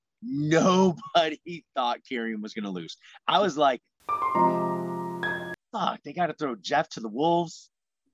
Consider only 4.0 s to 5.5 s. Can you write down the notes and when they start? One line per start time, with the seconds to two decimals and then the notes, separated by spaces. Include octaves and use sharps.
4.09 D6
4.22 C6
4.35 C3 F3 G#3 A#5
5.23 G#6